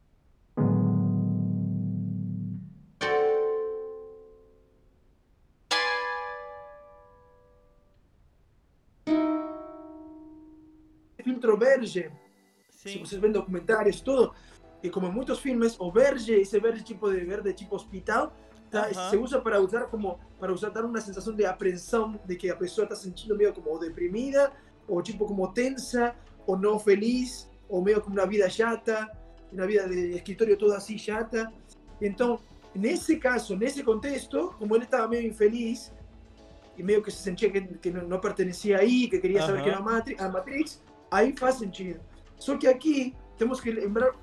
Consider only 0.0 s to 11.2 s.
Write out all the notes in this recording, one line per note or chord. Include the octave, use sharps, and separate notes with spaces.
A2 D3 D#3 F#3 G#3 B3
C4 F#4 A4 D5 F#5 G5
B4 D5 G#5 C6
D#4 E4 F#4